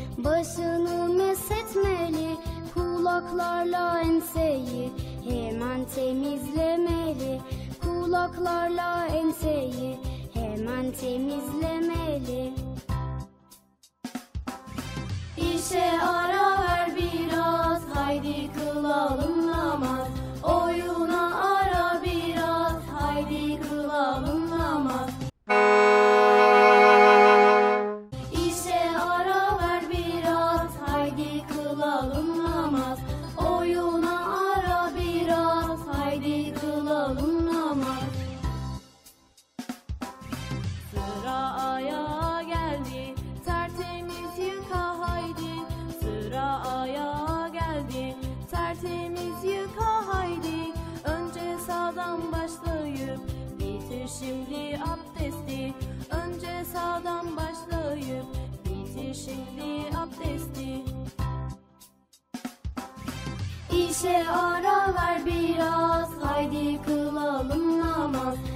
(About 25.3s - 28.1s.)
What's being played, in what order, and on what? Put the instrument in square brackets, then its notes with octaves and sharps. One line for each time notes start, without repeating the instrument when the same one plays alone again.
[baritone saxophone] G#3 [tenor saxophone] B3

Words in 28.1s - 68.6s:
İşe ara ver biraz haydi kılalım namaz İşe ara ver biraz haydi kılalım namaz.